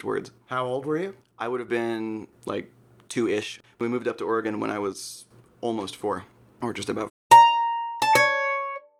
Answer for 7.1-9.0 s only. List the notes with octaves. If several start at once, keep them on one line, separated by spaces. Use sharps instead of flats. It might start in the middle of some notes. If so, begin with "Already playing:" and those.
A#5
A5
C#5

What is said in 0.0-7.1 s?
words. How old were you? I would have been like two ish. We moved up to Oregon when I was almost four, or just about